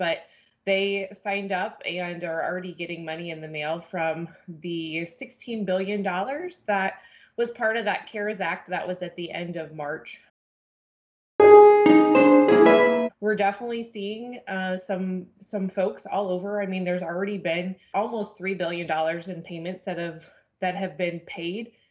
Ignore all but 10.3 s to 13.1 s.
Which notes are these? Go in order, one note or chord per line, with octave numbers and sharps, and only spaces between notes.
G#4
D#4
D4 C5
A#3 E4 G#4
A#3 B4 E5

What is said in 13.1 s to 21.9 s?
We're definitely seeing uh, some some folks all over. I mean, there's already been almost three billion dollars in payments that have that have been paid